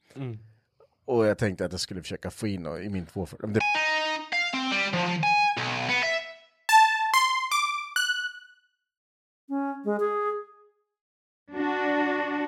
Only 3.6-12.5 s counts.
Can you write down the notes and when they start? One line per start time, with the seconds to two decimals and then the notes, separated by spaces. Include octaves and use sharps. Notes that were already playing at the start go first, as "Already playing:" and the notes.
3.61 G#5
3.75 D#4
4.33 F5
4.54 C4
4.72 G3
4.93 F3
5.23 G#5
5.57 B1
5.89 B3
6.03 E5
6.69 A5
7.14 C6
7.51 D6
7.96 F#6
9.49 C#4
9.85 G#3
10.00 G#4
11.53 D4 F#4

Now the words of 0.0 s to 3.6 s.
Mm. Och jag tänkte att jag skulle försöka få in och, i min 240, men det